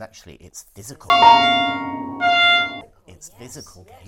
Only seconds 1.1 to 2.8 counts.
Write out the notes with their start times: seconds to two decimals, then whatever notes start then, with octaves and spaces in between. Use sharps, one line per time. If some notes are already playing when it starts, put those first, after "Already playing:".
Already playing: F5 C#6
1.22 A#5
2.22 F5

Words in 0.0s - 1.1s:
actually it's physical.